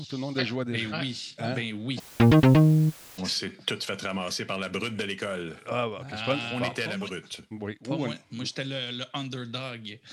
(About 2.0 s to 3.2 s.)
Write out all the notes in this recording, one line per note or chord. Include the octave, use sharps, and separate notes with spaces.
A#2
D#3
C3
D#3